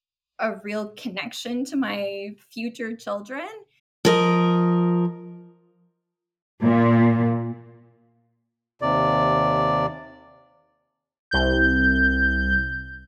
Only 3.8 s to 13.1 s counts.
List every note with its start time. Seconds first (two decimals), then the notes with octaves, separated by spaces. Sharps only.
4.05 F3 A#4 D#5
6.63 A#2
8.82 D#2 C3 D5
11.31 C2 G6